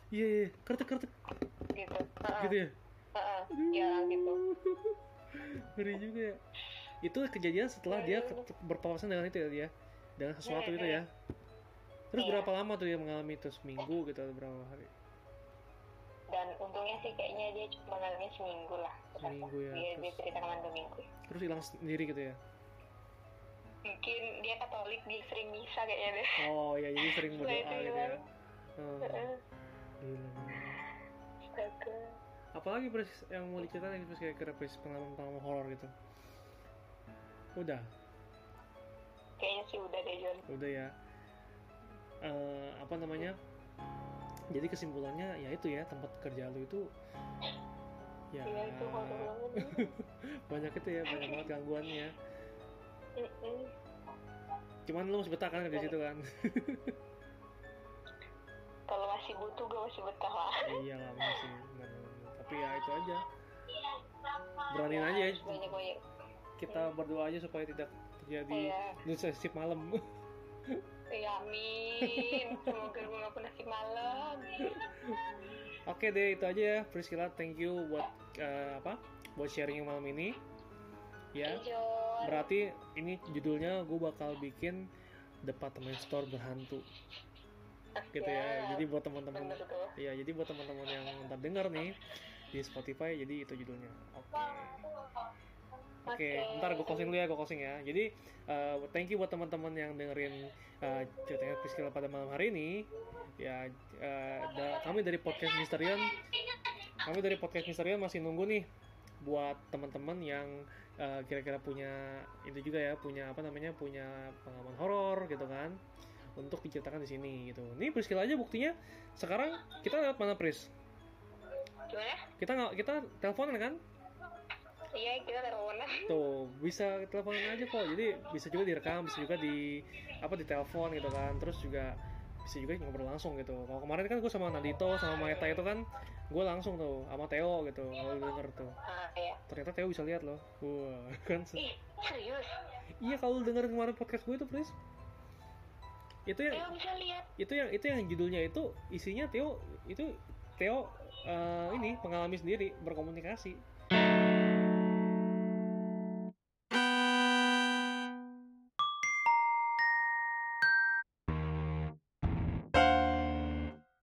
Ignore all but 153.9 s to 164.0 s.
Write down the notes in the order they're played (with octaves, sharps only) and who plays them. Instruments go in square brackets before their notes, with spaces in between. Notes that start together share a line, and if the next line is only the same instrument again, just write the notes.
[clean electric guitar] F#3 A3 D#4
[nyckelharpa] B3 G5
[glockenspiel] D6
C7
A#5
A#6
G6
[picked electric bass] D#2
D#1 G#1 E2
[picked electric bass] D#2 D4 [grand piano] C5 F5 F#5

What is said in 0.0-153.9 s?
Iya iya kertek kertek. Gitu. Heeh, gitu ya? Heeh. ya gitu ngeri juga ya. Itu kejadian setelah dia ke- berpapasan dengan itu ya dia. Dengan sesuatu itu ya. Terus Iya. berapa lama tuh dia mengalami itu? Seminggu gitu atau berapa hari? dan untungnya sih kayaknya dia cuma mengalami seminggu lah. Seminggu ya, dia, dia terus- cerita kemarin dua minggu. Terus hilang sendiri gitu ya? mungkin dia katolik dia sering misa kayaknya deh. Oh ya jadi sering berdoa itu gitu ya. Oh, Heeh. gila. Apalagi Pris yang mau diceritain Pris kayak kira Pris pengalaman-pengalaman horor gitu? Udah, kayaknya sih udah deh John udah ya. Eh, apa namanya? Jadi kesimpulannya ya itu ya tempat kerja lu itu ya Iya itu banyak itu ya banyak banget gangguannya. Cuman lu masih betah kan di situ kan? kalau masih butuh gue masih betah lah iya lah masih benar-benar. Tapi ya itu aja. Beraniin aja ya. Banyak Kita berdoa aja supaya tidak terjadi Iya. nusa sip malam. ya amin. Semoga gue gak pernah malam. Oke deh itu aja ya Priscilla. Thank you buat eh, apa? Buat sharing malam ini. Ya. Berarti ini judulnya gue bakal bikin departemen store berhantu. Gitu ya. Jadi buat teman-teman ya jadi buat teman-teman yang ntar denger nih di Spotify jadi itu judulnya. Oke. Oke ntar gue closing dulu ya gue closing ya. Jadi eh, thank you buat teman-teman yang dengerin eh, ceritanya Priscilla pada malam hari ini. Ya eh, da- kami dari podcast Misterion kami dari podcast Misterion masih nunggu nih buat teman-teman yang kira-kira punya itu juga ya punya apa namanya punya pengalaman horor gitu kan untuk diceritakan di sini gitu. Nih Priscilla aja buktinya. Sekarang kita lewat mana Pris gimana? Kita nggak kita teleponan kan? Iya kita teleponan. Tuh bisa teleponan aja kok. Jadi bisa juga direkam bisa juga di apa di telepon gitu kan. Terus juga bisa juga ngobrol langsung gitu. Kalau kemarin kan gue sama Nadito sama Maeta itu kan gue langsung tuh sama Theo gitu kalau denger tuh. Ah iya. Ternyata Theo bisa lihat loh. Wah kan ih serius? Iya kalau denger kemarin podcast gue itu Pris itu yang Theo bisa lihat. itu yang itu yang judulnya itu isinya Theo itu Theo eh, ini mengalami sendiri berkomunikasi.